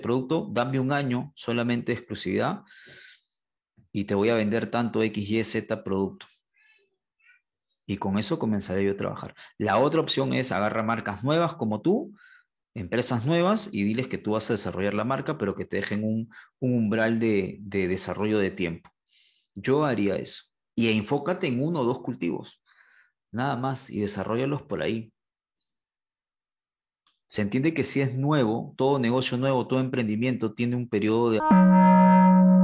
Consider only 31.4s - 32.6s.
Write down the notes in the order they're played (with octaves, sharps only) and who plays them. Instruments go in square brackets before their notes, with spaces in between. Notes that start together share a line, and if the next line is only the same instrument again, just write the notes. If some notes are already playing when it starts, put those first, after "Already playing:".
Already playing: [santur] D#4
[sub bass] F#3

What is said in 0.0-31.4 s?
producto, dame un año solamente de exclusividad y te voy a vender tanto X, Y, Z producto. Y con eso comenzaré yo a trabajar. La otra opción es agarrar marcas nuevas como tú, empresas nuevas, y diles que tú vas a desarrollar la marca, pero que te dejen un, umbral de, de desarrollo de tiempo. Yo haría eso. Y enfócate en uno o dos cultivos nada más, y desarrollalos por ahí. Se entiende que si es nuevo, todo negocio nuevo, todo emprendimiento tiene un periodo de